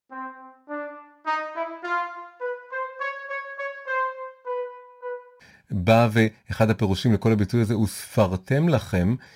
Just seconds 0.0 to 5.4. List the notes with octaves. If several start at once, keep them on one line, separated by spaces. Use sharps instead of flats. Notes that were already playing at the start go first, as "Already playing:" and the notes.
C4
D4
D#4
E4
F4
B4
C5
C#5
C#5
C#5
C5
B4
B4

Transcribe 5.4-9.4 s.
בא ואחד הפירושים לכל הביטוי הזה הוא ספרתם לכם,